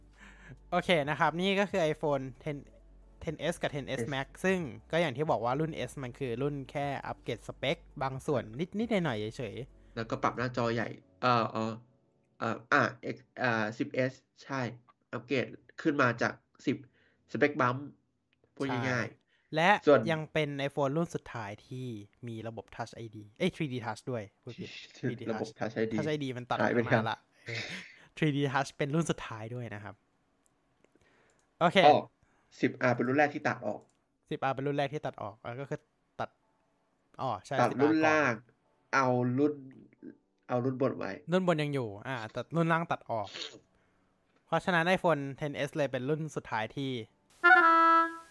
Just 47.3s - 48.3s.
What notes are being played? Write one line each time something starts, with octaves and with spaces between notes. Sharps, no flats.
F4
F#5
F4
E4